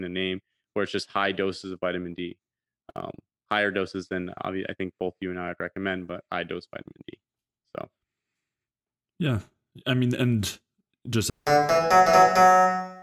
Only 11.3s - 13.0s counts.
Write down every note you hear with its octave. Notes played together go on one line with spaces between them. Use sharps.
D3
E3
F#3
E3
F#3
F#3